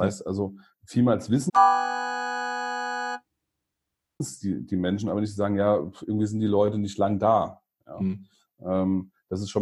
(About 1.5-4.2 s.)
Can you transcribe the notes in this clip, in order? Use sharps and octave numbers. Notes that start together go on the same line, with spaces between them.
B3 G5 G#5 B5 D6 F#6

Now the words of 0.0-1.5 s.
heißt also, vielmals wissen